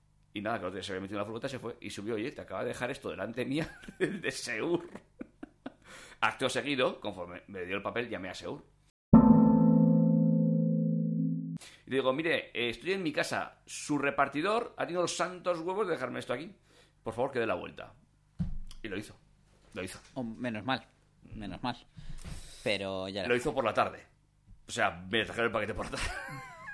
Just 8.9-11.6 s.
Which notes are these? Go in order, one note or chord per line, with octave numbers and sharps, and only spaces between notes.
E3 A3 B3 C4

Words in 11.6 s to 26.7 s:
Y le digo, mire, eh, estoy en mi casa, su repartidor ha tenido los santos huevos de dejarme esto aquí. Por favor, que dé la vuelta. Y lo hizo. Lo hizo. Oh, menos mal, menos mal. Pero ya... Lo hizo por la tarde. O sea, me trajeron el paquete por la tarde.